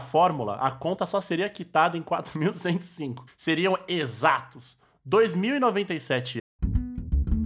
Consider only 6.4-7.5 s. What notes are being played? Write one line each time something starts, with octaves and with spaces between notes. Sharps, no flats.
G#1 F2
B3
E2
C#2
D#2 A3